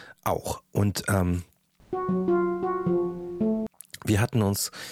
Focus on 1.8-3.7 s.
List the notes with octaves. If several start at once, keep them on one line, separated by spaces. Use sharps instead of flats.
F#4
F#3
F4
F#4
F3
A3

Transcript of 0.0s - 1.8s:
auch und ähm,